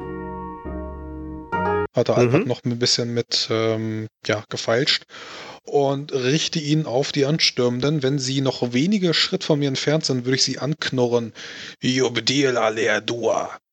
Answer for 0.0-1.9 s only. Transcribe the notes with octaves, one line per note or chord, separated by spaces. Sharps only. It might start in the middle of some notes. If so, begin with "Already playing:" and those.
Already playing: C#2 C#3 F#3 D#4 F#4 A#4
C#2 C#3 F#3 D#4
F#2 F#3 D#4 A#4
G#4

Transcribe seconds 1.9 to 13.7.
Hatte Mhm. einfach noch ein bisschen mit, ähm, ja, gefeilscht. Und richte ihn auf die Anstürmenden. Wenn sie noch wenige Schritt von mir entfernt sind, würde ich sie anknurren. Jubedil Aleadua.